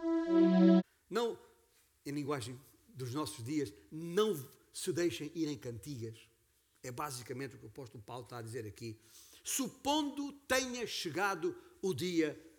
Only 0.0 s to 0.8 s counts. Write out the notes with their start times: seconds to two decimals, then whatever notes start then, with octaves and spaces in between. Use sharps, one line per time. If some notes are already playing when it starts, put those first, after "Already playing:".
Already playing: E4
0.24 F#3